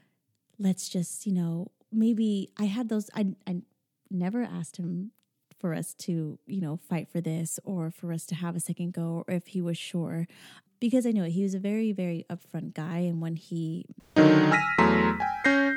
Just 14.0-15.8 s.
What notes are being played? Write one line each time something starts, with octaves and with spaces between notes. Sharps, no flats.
D3 D#3 F#3 D#4
G#5 E6 F6 A#6 B6 D#7
E2 F#3 A3 A#5 C6 B6
G5 G#5
C#4 G6 A#6 C7